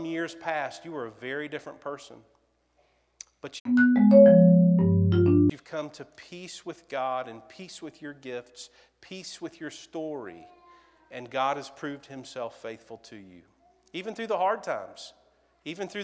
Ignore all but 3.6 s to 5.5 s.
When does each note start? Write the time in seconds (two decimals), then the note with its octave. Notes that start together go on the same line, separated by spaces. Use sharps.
3.65 B3
3.77 F#6
3.96 G#3
4.11 C#5
4.26 F3
4.79 G2
5.12 F4
5.26 D4